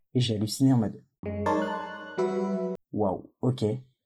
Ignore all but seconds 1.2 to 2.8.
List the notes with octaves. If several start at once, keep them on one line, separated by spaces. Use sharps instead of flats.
F#2 G#3
D#4 A#4 C#5 D5 A5 C6
F#6
F#3 G3 F#4 B4 E5